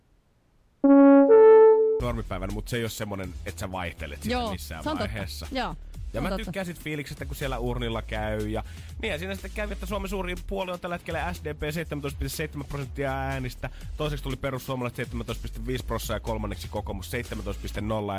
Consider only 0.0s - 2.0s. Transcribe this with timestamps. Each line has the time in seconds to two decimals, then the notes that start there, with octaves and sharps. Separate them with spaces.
0.84 C#4
1.30 A4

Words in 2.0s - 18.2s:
normipäivänä, mutta se ei ole semmonen, että sä vaihtelet sitä Joo, missään totta. vaiheessa. Joo, Ja mä tykkään sit fiiliksestä, kun siellä urnilla käy. Ja, niin ja siinä sitten kävi, että Suomen suurin puoli on tällä hetkellä SDP 17,7 prosenttia äänistä. Toiseksi tuli perussuomalaiset 17,5 prosenttia ja kolmanneksi kokoomus 17,0.